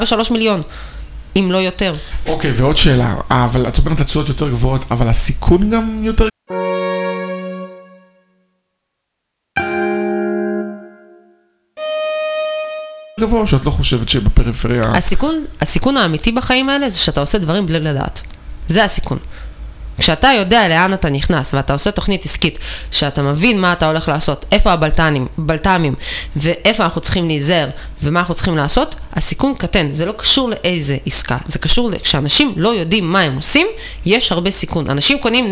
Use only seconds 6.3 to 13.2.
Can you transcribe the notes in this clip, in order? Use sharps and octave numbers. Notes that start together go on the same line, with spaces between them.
F#3 A#4 C#5
G#3 F4 G5
D#5